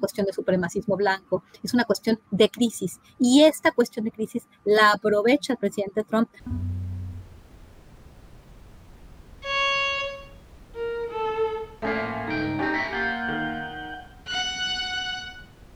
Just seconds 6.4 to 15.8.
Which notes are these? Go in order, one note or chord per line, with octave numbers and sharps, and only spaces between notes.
F#2 B3
C#5
A#4
A4
A2 F3 A3 A#3 C#4
C#2 G2 D#4 G5 A#5
A3 C4 C#4 G4
A3 E4 F#4
A#3 F4 F#5 G6
D#3
F#5 F#6